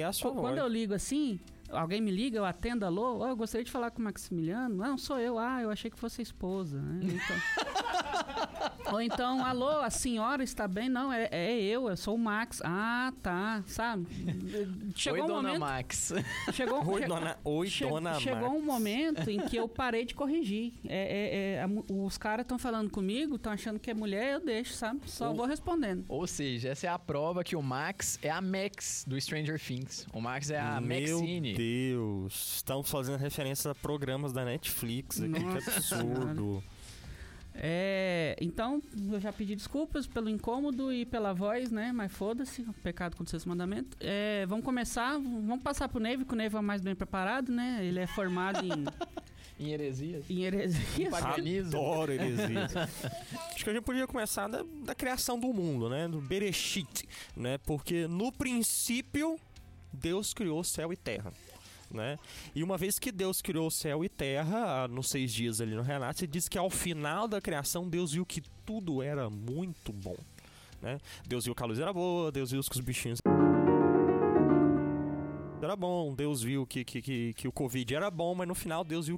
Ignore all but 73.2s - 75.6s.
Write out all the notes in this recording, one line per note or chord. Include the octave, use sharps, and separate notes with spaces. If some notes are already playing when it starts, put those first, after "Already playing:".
F#2 D3 F4 G#4
D4 F4
D4 F4
F#4 A#4
F4 G#4
F#4 A#4
F#4 A#4
F4 G#4
D#2 D3 D#4 F#4
D4 F4
D4
D4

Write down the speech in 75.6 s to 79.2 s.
era bom, Deus viu que, que, que, que o Covid era bom, mas no final Deus viu